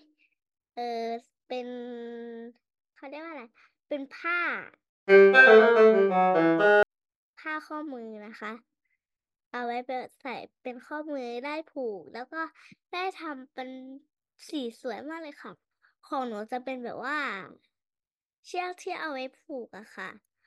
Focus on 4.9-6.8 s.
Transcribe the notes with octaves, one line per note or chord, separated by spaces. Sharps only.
G3
C4
A3
A#3
A3
G3
F#3
E3
G#3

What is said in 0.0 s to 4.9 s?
เออเป็นเขาเรียกว่าอะไรเป็นผ้า